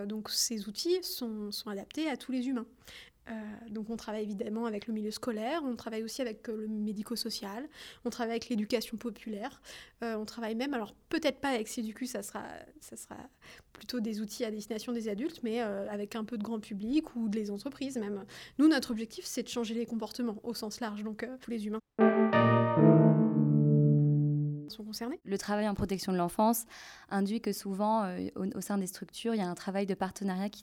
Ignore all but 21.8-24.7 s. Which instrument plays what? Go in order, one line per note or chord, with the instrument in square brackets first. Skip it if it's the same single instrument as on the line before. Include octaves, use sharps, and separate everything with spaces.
[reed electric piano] A3 G4
[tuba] A#2 [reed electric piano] D5 D#5 A#5
[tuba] D#3 [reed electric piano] E3 A3
[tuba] D3